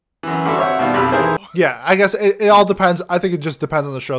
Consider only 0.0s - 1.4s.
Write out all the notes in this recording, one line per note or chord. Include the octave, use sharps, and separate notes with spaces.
F#2 E3
G2 D3 F#4 A4 E5
C4 C#5 E5 F#5
B2 D#3 G3 F4
B1 F2 G4 B5 E6 F6
D#3 E3 E4 G#4 A#4 C5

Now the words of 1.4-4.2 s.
yeah, I guess it, it all depends. I think it just depends on the show.